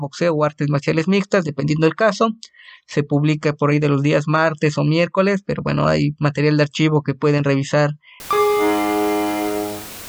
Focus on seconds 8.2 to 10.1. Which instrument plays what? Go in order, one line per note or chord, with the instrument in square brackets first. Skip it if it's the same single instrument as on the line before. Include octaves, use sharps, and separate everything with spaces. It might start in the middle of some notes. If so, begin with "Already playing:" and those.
[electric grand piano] G#4 D6
[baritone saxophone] G#2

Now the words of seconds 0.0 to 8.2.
boxeo o artes marciales mixtas, dependiendo del caso. Se publica por ahí de los días martes o miércoles, pero bueno, hay material de archivo que pueden revisar